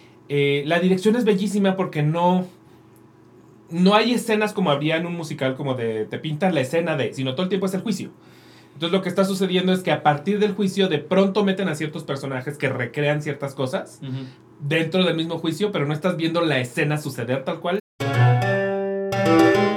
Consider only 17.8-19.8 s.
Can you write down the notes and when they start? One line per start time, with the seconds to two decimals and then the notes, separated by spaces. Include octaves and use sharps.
18.00 C#3 C#4
18.14 B2 B3
18.42 G3
19.12 G3
19.26 E3
19.39 G3
19.55 G#3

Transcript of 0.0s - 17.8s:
eh, la dirección es bellísima porque no... No hay escenas como habría en un musical como de te pintan la escena de, sino todo el tiempo es el juicio. Entonces lo que está sucediendo es que a partir del juicio de pronto meten a ciertos personajes que recrean ciertas cosas dentro del mismo juicio, pero no estás viendo la escena suceder tal cual.